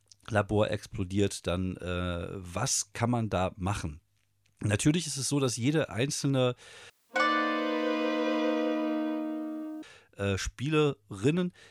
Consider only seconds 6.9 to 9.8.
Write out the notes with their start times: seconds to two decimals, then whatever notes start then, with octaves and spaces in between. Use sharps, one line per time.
7.16 A#3 D#4 B4 C5 D5 F#5